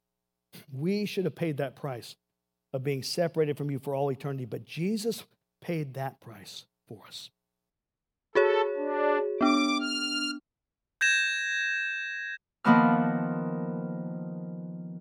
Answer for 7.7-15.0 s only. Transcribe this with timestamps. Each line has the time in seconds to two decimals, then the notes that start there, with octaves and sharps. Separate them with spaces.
8.35 F#4 G#4 A4 C#5
8.76 D4
9.41 B3 D4 D6
9.80 F6
11.01 G6 G#6 A#6 E7
12.64 D#3 F3 A#3 B3 A5 F6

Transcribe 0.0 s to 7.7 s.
we should have paid that price of being separated from you for all eternity, but Jesus paid that price for us.